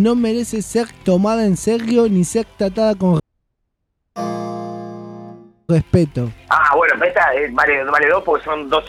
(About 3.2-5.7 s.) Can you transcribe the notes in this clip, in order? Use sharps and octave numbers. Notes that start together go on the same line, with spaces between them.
A#2 F3 G#3 A#3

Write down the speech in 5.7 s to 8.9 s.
respeto. Ah, bueno, esta eh, vale, vale dos porque son dos